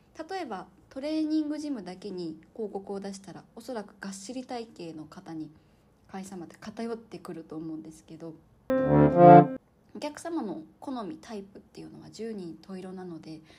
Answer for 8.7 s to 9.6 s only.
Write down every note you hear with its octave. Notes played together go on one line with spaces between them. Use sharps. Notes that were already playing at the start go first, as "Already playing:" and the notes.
Already playing: C4
D2
D3 F3